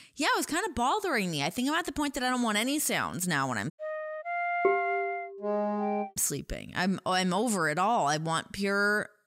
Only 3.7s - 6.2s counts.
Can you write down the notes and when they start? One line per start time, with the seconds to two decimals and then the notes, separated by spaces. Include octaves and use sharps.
3.80 D#5
4.24 F5
4.65 G4
5.40 G#3
5.79 G5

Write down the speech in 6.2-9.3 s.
sleeping. I'm I'm over it all. I want pure